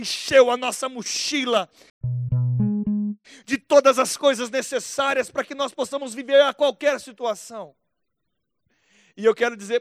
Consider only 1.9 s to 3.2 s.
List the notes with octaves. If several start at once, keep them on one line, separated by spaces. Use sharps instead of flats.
B2
B2
G#3
G#3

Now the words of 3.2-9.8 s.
de todas as coisas necessárias para que nós possamos viver a qualquer situação. E eu quero dizer